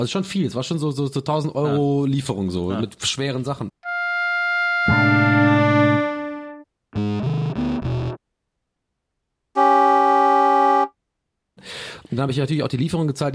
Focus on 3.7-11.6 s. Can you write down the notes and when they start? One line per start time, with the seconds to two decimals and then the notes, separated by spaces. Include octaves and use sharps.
3.86 F5
4.88 A2 C3 G#3 D4
6.95 G#2 G#3
7.23 C3 D#3
7.55 D2 D3 B3
7.82 D#1 B2
9.56 C#4 G4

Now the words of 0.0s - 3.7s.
Also schon viel. Es war schon so so, so 1000 Euro Lieferung so mit schweren Sachen.